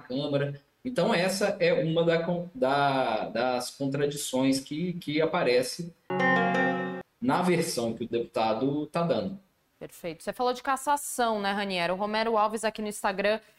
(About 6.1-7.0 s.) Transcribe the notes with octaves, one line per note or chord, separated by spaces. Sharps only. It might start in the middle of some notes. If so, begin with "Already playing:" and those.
Already playing: C#3 F#3
C4
A#3
C4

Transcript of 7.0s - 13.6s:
na versão que o deputado está dando. Perfeito. Você falou de cassação, né, Raniero? O Romero Alves aqui no Instagram